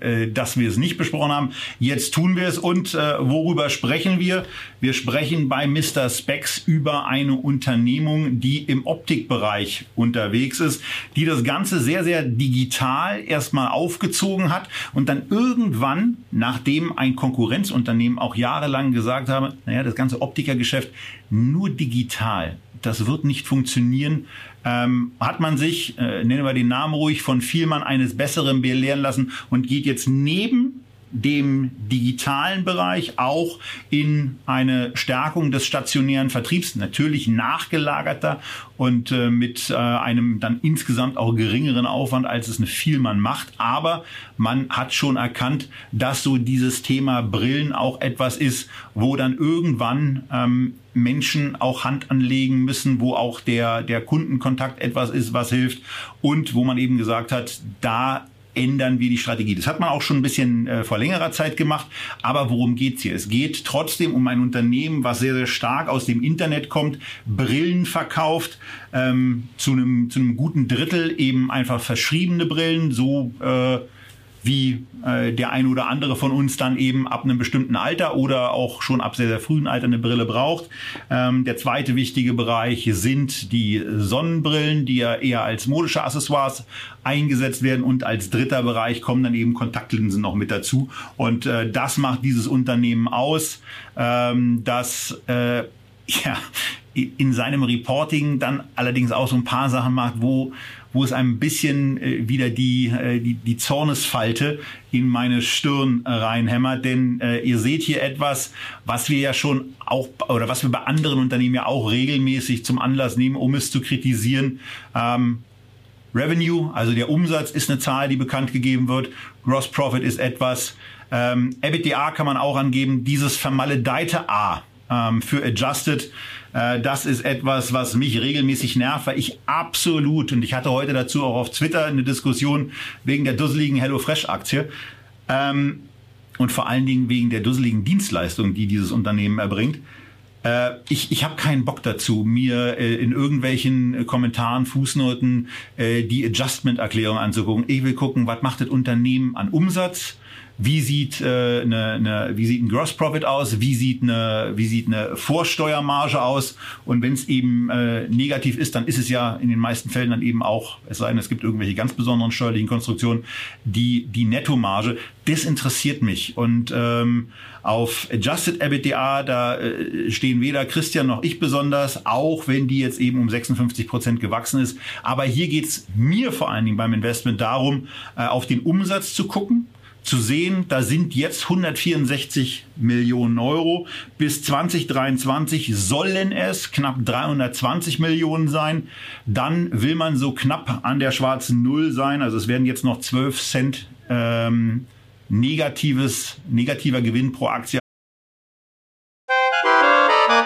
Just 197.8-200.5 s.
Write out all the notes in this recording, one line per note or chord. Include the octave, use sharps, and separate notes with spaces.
C5 G5
F5 G#5 F#6
E4 G4 B4 C6
D4 C5 C#5 F5
A4 D5 D#5 A#5 B5
A#3 D#5 G#5 D6 D#6 F#6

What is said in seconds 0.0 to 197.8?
äh, dass wir es nicht besprochen haben. Jetzt tun wir es und äh, worüber sprechen wir? Wir sprechen bei Mr. Specs über eine Unternehmung, die im Optikbereich unterwegs ist, die das Ganze sehr, sehr digital erstmal aufgezogen hat und dann irgendwann, nachdem ein Konkurrenzunternehmen auch jahrelang gesagt habe, naja, das ganze Optikergeschäft nur digital. Das wird nicht funktionieren. Ähm, hat man sich, äh, nennen wir den Namen ruhig, von Vielmann eines Besseren belehren lassen und geht jetzt neben dem digitalen Bereich, auch in eine Stärkung des stationären Vertriebs, natürlich nachgelagerter und äh, mit äh, einem dann insgesamt auch geringeren Aufwand, als es eine Vielmann macht. Aber man hat schon erkannt, dass so dieses Thema Brillen auch etwas ist, wo dann irgendwann ähm, Menschen auch Hand anlegen müssen, wo auch der, der Kundenkontakt etwas ist, was hilft und wo man eben gesagt hat, da ändern wir die Strategie. Das hat man auch schon ein bisschen äh, vor längerer Zeit gemacht. Aber worum geht's hier? Es geht trotzdem um ein Unternehmen, was sehr, sehr stark aus dem Internet kommt, Brillen verkauft, ähm, zu, einem, zu guten Drittel eben einfach verschriebene Brillen, so äh, wie äh, der ein oder andere von uns dann eben ab einem bestimmten Alter oder auch schon ab sehr, sehr frühen Alter eine Brille braucht. Ähm, der zweite wichtige Bereich sind die Sonnenbrillen, die ja eher als modische Accessoires eingesetzt werden und als dritter Bereich kommen dann eben Kontaktlinsen noch mit dazu. Und äh, das macht dieses Unternehmen aus, ähm, dass äh, ja, in seinem Reporting dann allerdings auch so ein paar Sachen macht, wo wo es ein bisschen äh, wieder die, äh, die, die Zornesfalte in meine Stirn äh, reinhämmert. Denn äh, ihr seht hier etwas, was wir ja schon auch oder was wir bei anderen Unternehmen ja auch regelmäßig zum Anlass nehmen, um es zu kritisieren. Ähm, Revenue, also der Umsatz, ist eine Zahl, die bekannt gegeben wird. Gross Profit ist etwas. Ähm, EBITDA kann man auch angeben. Dieses vermaledeite A ähm, für Adjusted äh, das ist etwas, was mich regelmäßig nervt, weil ich absolut, und ich hatte heute dazu auch auf Twitter eine Diskussion wegen der dusseligen HelloFresh-Aktie, ähm, und vor allen Dingen wegen der dusseligen Dienstleistung, die dieses Unternehmen erbringt. Äh, ich ich habe keinen Bock dazu, mir äh, in irgendwelchen Kommentaren, Fußnoten äh, die Adjustment-Erklärung anzugucken. Ich will gucken, was macht das Unternehmen an Umsatz, wie sieht, äh, eine, eine, wie sieht ein Gross Profit aus, wie sieht eine, wie sieht eine Vorsteuermarge aus? Und wenn es eben äh, negativ ist, dann ist es ja in den meisten Fällen dann eben auch, es sei denn, es gibt irgendwelche ganz besonderen steuerlichen Konstruktionen, die, die Nettomarge, das interessiert mich. Und ähm, auf Adjusted EBITDA, da äh, stehen weder Christian noch ich besonders, auch wenn die jetzt eben um 56 Prozent gewachsen ist. Aber hier geht's mir vor allen Dingen beim Investment darum, äh, auf den Umsatz zu gucken zu sehen, da sind jetzt 164 Millionen Euro. Bis 2023 sollen es knapp 320 Millionen sein. Dann will man so knapp an der schwarzen Null sein. Also es werden jetzt noch 12 Cent ähm, negatives, negativer Gewinn pro Aktie